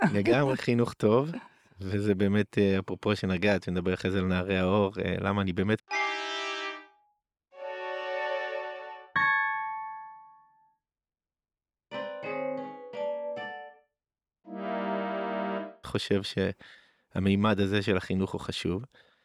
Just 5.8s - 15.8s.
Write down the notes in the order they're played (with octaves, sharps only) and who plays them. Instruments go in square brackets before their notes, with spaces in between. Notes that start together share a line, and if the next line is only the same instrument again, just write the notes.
[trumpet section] D#4 E4 G4 [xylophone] G#5 B6 C7
[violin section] F#4 A4 C#5 D5
[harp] A5 C#6 G#6 A#6
[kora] C4 B4 D5 [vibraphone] A#5
[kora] D#3 G#4 [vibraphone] C4 C5 C#5
[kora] C#4 [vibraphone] B4
[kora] A#3 [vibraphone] B4 D5 A5
[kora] A4 D5 [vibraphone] F#5
[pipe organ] G3 A#3 D#4 E4